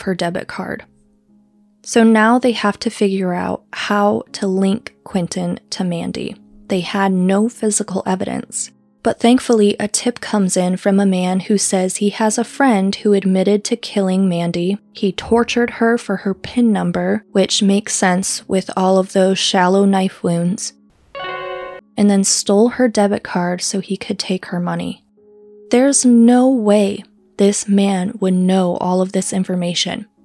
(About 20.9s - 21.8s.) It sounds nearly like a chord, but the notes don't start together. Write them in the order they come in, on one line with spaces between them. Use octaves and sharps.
C#5 F#5 F#4 C5